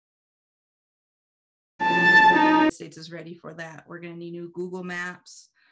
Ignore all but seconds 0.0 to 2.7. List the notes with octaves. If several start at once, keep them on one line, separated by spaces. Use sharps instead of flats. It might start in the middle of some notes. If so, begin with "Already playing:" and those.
A5
D#4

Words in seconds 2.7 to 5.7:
States is ready for that, we're going to need new Google Maps,